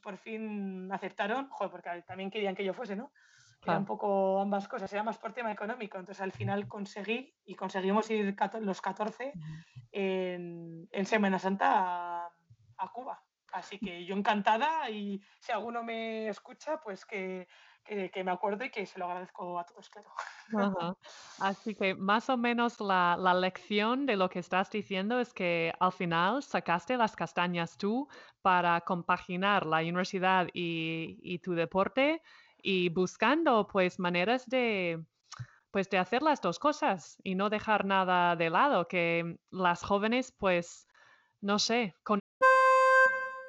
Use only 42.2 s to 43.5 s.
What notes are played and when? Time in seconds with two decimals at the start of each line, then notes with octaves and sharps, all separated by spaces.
42.42 C5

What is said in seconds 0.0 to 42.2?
por fin aceptaron, joder, porque también querían que yo fuese, ¿no? Era un poco ambas cosas, era más por tema económico. Entonces al final conseguí y conseguimos ir los 14 en, Semana Santa a Cuba. Así que yo encantada y si alguno me escucha, pues que, que, me acuerdo y que se lo agradezco a todos, claro. Así que más o menos la, la, lección de lo que estás diciendo es que al final sacaste las castañas tú para compaginar la universidad y, y tu deporte y buscando pues maneras de pues de hacer las dos cosas y no dejar nada de lado, que las jóvenes pues no sé, con